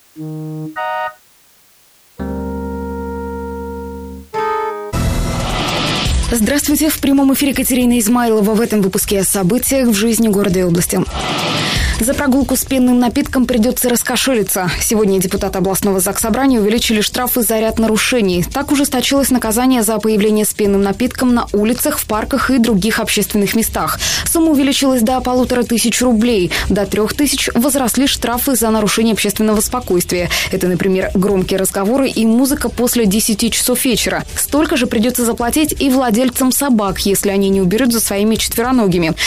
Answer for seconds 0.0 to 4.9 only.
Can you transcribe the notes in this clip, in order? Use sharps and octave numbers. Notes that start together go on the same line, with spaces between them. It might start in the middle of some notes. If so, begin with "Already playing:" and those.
D#3
D#5 F#5 A#5
D2 G3 C4 A#4
G#3 D#4 A4